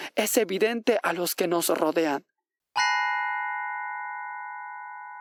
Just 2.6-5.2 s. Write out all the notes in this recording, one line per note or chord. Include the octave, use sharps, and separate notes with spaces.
G#5 A5 B5 F#6 A#6 C7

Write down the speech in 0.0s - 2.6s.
es evidente a los que nos rodean.